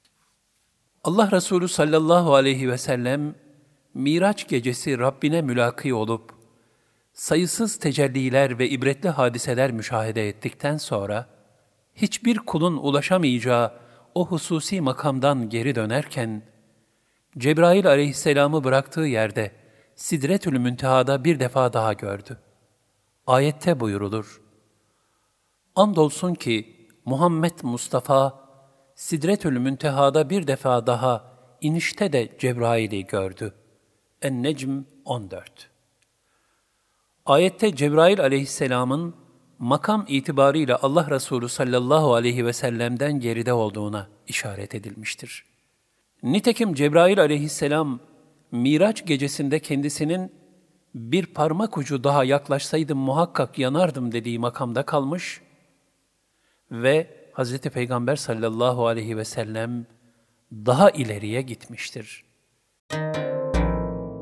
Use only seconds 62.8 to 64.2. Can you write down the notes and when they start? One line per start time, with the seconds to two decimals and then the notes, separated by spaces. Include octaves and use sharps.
62.90 D#3 D#5
63.14 D3 C4 F4
63.54 A#1 A2 D#3 E3